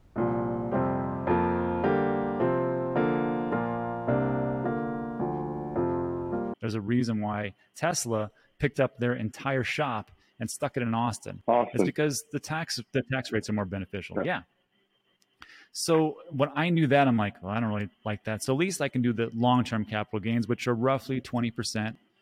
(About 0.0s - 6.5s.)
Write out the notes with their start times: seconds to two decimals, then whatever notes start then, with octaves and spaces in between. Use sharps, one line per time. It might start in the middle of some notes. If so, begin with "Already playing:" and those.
0.16 C2 A#2 F3
0.72 F2 C3 G3 C4 G4
1.27 F2 F3 A#3
1.84 D3 G3 A#3 G4
2.40 C3 F3 C4
2.96 D3 F3 A#3
3.51 A#2 F3 A#3 F4
4.07 C2 C3 A#3 D4
4.64 D3 A#3 F4
5.19 D2 D3 F3
5.76 F2 C3 F3 C4
6.32 G3 A#3 F4